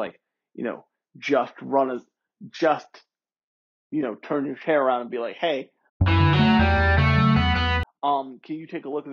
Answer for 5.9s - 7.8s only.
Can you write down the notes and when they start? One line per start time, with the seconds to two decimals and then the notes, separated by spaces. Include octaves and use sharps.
6.01 F#2
6.08 E3
6.20 D3
6.33 F#3
6.39 A3
6.59 E2 G3
6.78 E2
6.98 C#3 A3
7.16 F#3
7.36 E2 B3
7.55 E2 B3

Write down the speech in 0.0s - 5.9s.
like, you know, just run a, just, you know, turn your chair around and be like, hey,